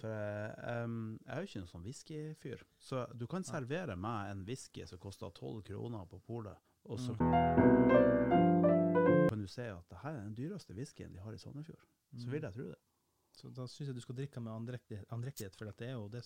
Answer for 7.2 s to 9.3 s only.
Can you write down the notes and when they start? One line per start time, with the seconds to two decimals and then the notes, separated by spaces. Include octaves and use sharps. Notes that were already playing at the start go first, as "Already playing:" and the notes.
Already playing: E2 B2
7.33 F5
7.57 C2 B2
7.89 C5
7.94 D5
8.31 G2 F3 F5
8.63 D5
8.68 E5
8.95 B4
9.06 D3 F3 C5